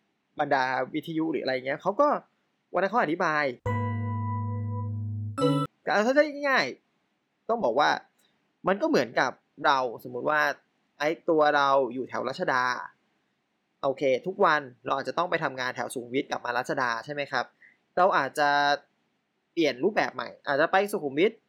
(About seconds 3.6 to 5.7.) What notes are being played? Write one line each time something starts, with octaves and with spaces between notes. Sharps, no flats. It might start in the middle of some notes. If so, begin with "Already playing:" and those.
G#2 A#3 B4 B5
D3 C#4 B4 E6